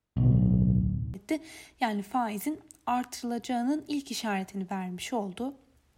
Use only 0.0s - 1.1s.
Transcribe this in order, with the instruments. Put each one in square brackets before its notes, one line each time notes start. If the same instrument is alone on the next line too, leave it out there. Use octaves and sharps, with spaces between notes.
[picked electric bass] D1 B1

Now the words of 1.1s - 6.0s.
etti. Yani faizin artırılacağının ilk işaretini vermiş oldu.